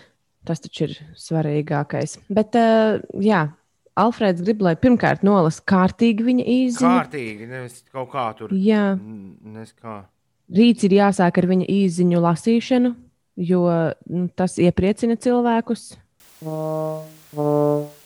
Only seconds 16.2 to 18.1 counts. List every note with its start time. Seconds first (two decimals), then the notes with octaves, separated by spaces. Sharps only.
16.43 D#3
17.35 D3